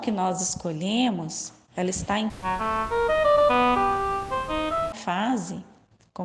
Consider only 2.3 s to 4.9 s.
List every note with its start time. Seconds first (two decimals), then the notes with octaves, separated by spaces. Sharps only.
2.43 F#3
2.60 A3
2.91 A#4
3.08 D#5
3.25 D5
3.38 D5
3.50 B3
3.76 G4
4.31 C5
4.49 D#4
4.71 E5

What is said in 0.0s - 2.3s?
que nós escolhemos, ela está em